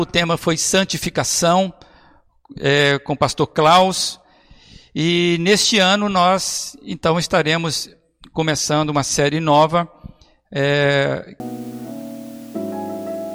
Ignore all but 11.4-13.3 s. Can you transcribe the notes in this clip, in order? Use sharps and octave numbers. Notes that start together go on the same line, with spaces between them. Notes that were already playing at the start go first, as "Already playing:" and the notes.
Already playing: B2 A#3 D#4 D#5 F#5
D#3 A#3 C#4 E5
G#2 F#3 C#4 E4 E5
E5 G#5
E5
E5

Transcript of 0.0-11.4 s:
o tema foi santificação, é, com o pastor Klaus. E neste ano nós, então, estaremos começando uma série nova, é,